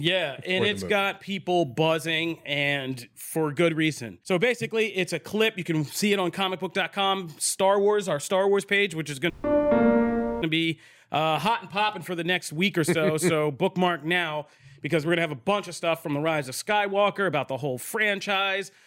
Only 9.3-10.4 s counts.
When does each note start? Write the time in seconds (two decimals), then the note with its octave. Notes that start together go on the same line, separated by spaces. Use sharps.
9.44 D4
9.71 A#3